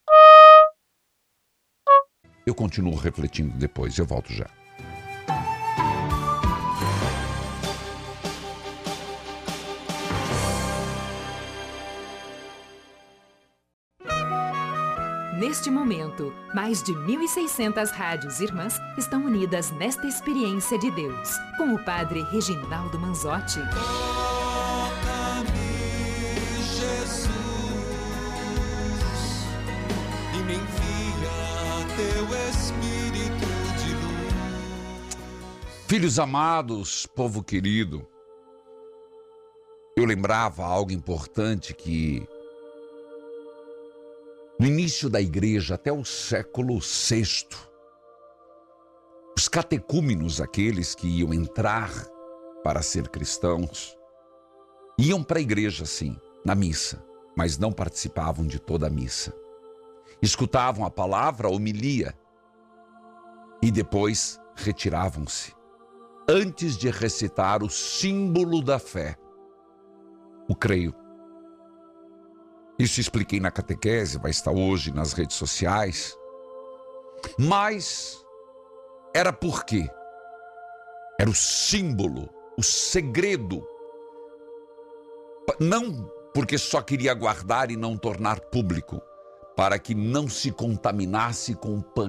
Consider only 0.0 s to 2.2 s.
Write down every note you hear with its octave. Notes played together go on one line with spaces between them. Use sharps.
D#5
C#5